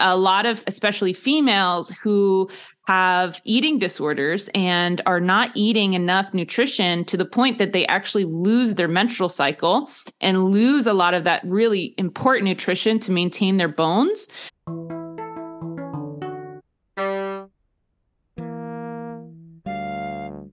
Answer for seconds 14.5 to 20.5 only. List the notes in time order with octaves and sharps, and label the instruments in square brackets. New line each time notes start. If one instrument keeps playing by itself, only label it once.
[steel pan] E3
E4
A4
E4
E3
C#4
D3
F#4
[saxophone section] G3
[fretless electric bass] E3 [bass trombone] A#3
[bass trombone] D2 [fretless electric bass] G3 [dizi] F5